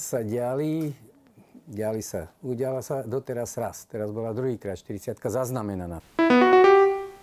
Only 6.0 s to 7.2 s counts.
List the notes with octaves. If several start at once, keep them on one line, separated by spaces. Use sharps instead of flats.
E4
B3
F#4
F#4
G4